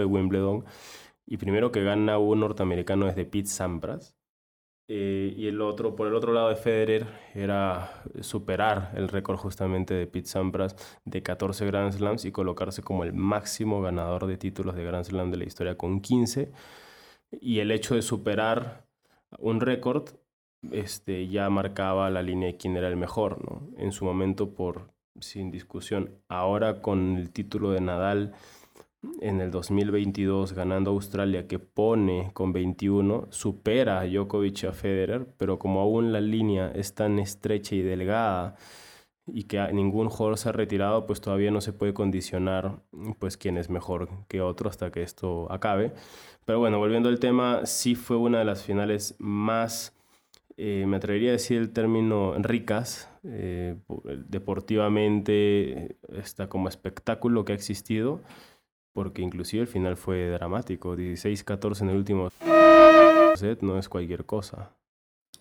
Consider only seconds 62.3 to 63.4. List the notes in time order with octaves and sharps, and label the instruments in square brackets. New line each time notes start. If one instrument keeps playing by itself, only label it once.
[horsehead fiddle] E4 D#5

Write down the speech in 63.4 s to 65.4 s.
set no es cualquier cosa.